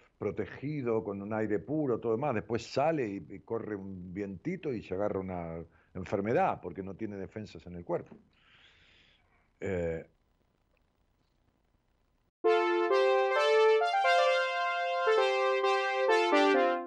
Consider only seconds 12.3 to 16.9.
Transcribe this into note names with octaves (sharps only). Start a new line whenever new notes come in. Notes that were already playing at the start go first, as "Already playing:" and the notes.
F4 A4
G4 C5
C5
A4 D5
F5
G5
C5 F5
D5
C5 F5
A4
G4 C5
G4 C5
F4 A4
D4 G4
C4 F4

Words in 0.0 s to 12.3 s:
protegido, con un aire puro, todo demás. Después sale y, y corre un vientito y se agarra una enfermedad porque no tiene defensas en el cuerpo. Eh,